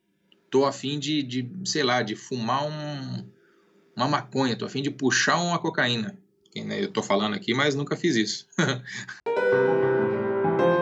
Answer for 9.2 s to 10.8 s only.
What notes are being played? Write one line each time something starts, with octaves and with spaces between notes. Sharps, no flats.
A#4
G3 B4
C3
E3
C3
A2
G3
G3
E3
F3 C5